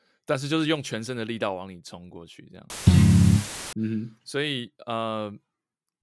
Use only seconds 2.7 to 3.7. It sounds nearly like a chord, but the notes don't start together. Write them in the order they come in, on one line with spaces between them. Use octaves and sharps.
F2 F3 C#3 G#2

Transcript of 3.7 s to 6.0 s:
嗯哼。所以呃，